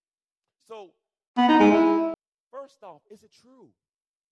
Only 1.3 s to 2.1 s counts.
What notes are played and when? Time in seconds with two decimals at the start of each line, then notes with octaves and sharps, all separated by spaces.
1.37 B3
1.49 D#4
1.60 G#3
1.71 E4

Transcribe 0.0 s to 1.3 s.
So,